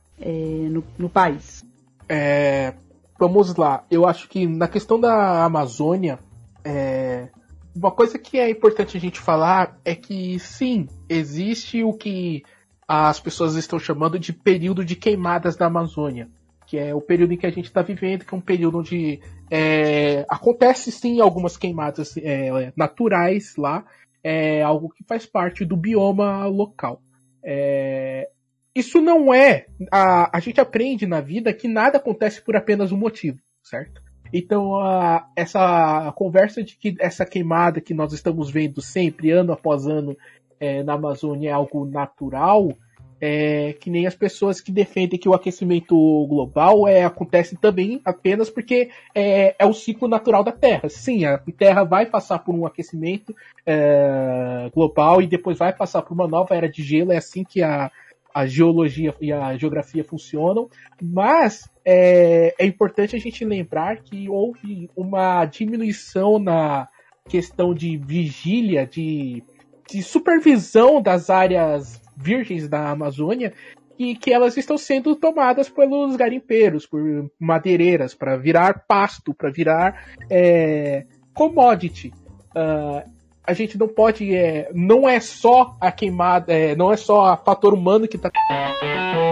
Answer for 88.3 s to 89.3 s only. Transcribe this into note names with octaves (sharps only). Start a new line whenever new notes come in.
A5
C#3
C#5
D3
F#3
E3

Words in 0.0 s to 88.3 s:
é, no, no, país? É, vamos lá. Eu acho que na questão da Amazônia, é, uma coisa que é importante a gente falar é que sim, existe o que as pessoas estão chamando de período de queimadas da Amazônia, que é o período em que a gente está vivendo, que é um período onde é, acontece sim algumas queimadas é, naturais lá, é algo que faz parte do bioma local. É, isso não é. A, a gente aprende na vida que nada acontece por apenas um motivo, certo? Então, a, essa conversa de que essa queimada que nós estamos vendo sempre, ano após ano, é, na Amazônia é algo natural, é, que nem as pessoas que defendem que o aquecimento global é, acontece também apenas porque é, é o ciclo natural da Terra. Sim, a Terra vai passar por um aquecimento é, global e depois vai passar por uma nova era de gelo, é assim que a, a geologia e a geografia funcionam, mas é, é importante a gente lembrar que houve uma diminuição na questão de vigília, de, de supervisão das áreas virgens da Amazônia, e que elas estão sendo tomadas pelos garimpeiros, por madeireiras, para virar pasto, para virar é, commodity. Uh, a gente não pode. É, não é só a queimada, é, não é só o fator humano que está